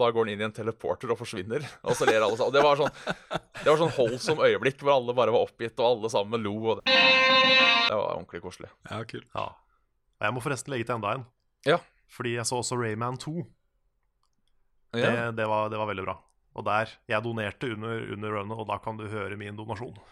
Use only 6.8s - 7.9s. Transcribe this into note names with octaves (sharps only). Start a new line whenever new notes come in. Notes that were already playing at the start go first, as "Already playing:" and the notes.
C4
A#3
C4
C4
C4
A#3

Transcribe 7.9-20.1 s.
det var ordentlig koselig. ja kult. Ja. Og jeg må forresten legge til enda en. Ja. Fordi jeg så også Rayman 2. Det, ja. det, var, det var veldig bra. Og der Jeg donerte under, under runnet, og da kan du høre min donasjon.